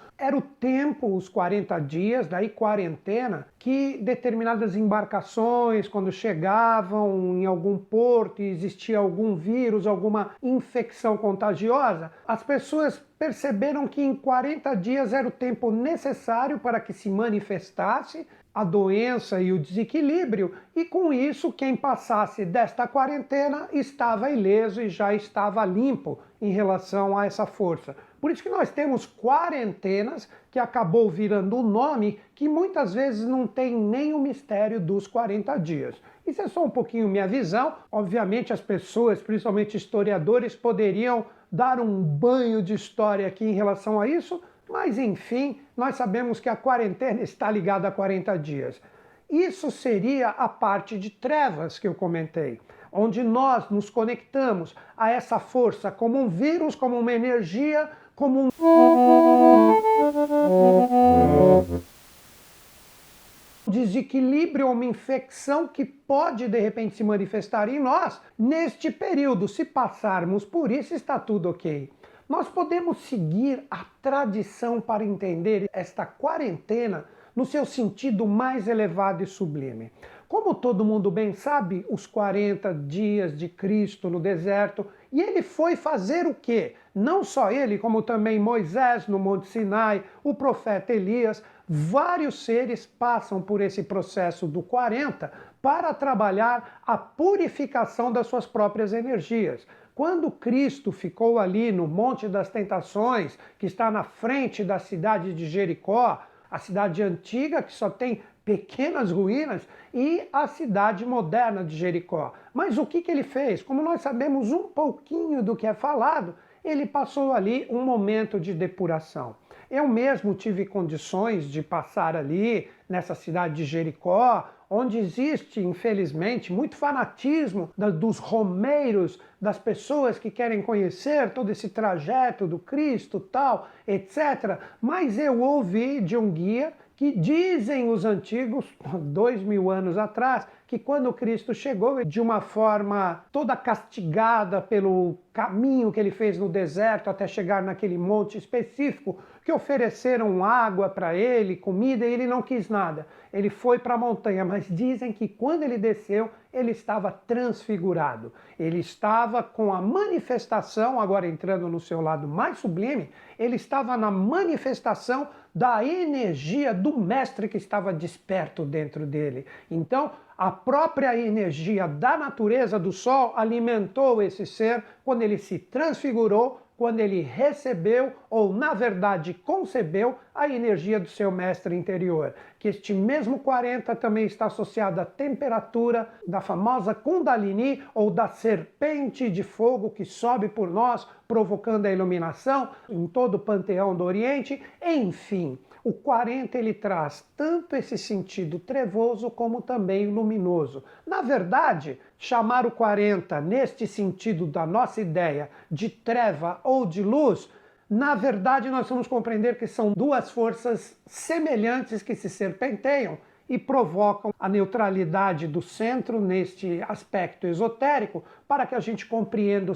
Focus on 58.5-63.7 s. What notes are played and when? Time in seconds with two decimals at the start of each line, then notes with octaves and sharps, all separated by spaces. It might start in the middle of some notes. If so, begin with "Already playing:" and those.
58.61 E4
58.76 B3
58.91 B3
59.07 E4
59.23 B3
59.38 E4
59.52 A3
59.68 A4
59.82 A4
59.98 D4
60.13 D4
60.28 D4
60.43 F#3
60.59 B3
60.74 B3
60.88 B3
61.04 F2
61.19 D3
61.34 F#3
61.49 F2
61.64 F2